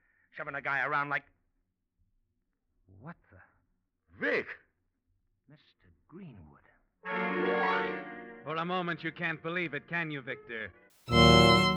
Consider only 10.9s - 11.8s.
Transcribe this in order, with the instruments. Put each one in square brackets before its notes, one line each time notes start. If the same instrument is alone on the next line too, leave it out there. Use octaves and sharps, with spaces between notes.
[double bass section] D#2 F#3 [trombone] A#2 [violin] C6 E6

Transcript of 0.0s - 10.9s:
Shoving a guy around like. What the? Vic! Mr. Greenwood. For a moment, you can't believe it, can you, Victor?